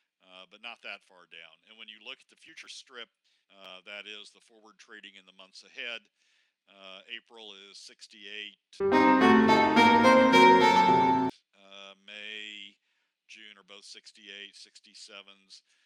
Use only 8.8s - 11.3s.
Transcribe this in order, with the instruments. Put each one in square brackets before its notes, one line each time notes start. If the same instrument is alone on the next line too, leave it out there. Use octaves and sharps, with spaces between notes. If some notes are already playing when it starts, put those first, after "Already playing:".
Already playing: [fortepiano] G3
[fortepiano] C4 [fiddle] D#4
[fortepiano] A3 [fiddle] F#4
[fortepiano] D#4 [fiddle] A4
[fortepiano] A#3 [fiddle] A#4
[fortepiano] C4 [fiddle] C5
[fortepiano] F#3 [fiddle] A#4
[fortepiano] F#3 [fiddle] A4
[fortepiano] C3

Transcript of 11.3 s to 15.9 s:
uh, May, June are both 68, 67s.